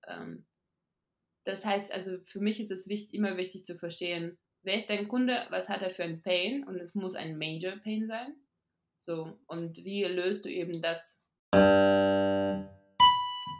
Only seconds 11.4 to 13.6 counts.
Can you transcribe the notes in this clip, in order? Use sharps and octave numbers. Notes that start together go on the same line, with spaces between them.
G2
B5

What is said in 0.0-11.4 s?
Ähm, das heißt also, für mich ist es wichtig, immer wichtig zu verstehen, wer ist dein Kunde, was hat er für ein Pain und es muss ein Major Pain sein. So, und wie löst du eben das,